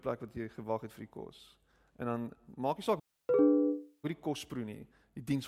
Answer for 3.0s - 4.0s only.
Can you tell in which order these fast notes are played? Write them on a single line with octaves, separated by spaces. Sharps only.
B4 G#4 D4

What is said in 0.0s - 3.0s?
plek wat jy gewag het vir die kos? En dan maak nie saak